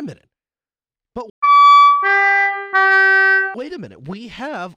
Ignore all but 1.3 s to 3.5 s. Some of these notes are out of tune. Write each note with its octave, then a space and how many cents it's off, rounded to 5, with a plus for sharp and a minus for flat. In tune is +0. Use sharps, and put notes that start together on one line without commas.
D6 -40
G4 +25
G4 -30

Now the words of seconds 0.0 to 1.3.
a minute. But